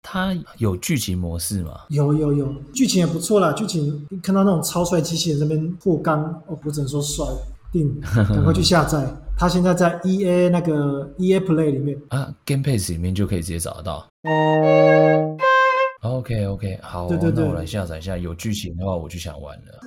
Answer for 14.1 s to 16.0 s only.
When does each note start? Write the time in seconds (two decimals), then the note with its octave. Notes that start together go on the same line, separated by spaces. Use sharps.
14.27 D#3 A#5
14.63 C#5
15.41 C5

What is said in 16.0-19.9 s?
OK OK，好，对对对，那我来下载一下。有剧情的话，我就想玩了。